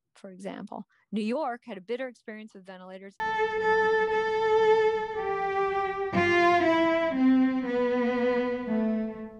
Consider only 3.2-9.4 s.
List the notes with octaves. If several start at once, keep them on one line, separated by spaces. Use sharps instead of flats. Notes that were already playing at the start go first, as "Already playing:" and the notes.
Already playing: A4
A4
A4
G4
F4
E4
C4
B3
A3